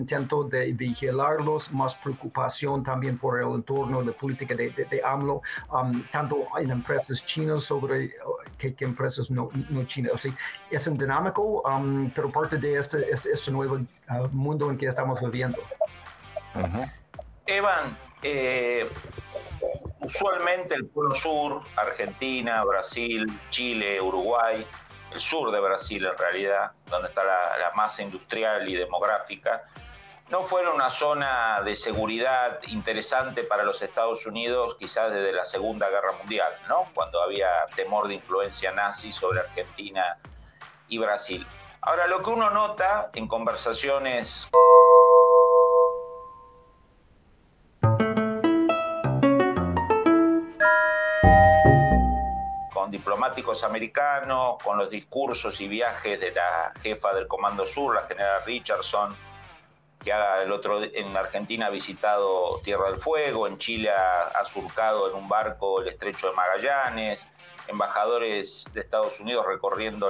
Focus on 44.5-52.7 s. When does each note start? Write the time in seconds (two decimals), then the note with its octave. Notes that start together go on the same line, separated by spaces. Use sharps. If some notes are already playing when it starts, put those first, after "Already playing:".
44.53 B4 E5 A#5 C6
47.83 A2
48.00 A3
48.17 A3
48.44 E4
48.69 E5
49.04 C2
49.23 C#4
49.40 F#4
49.56 F2
49.77 A#5
49.90 A4
50.06 E4
50.60 D#5 B5 F6 G#6
51.23 A1 F#2 G5
51.65 D#2 A#2 C#3
51.91 B1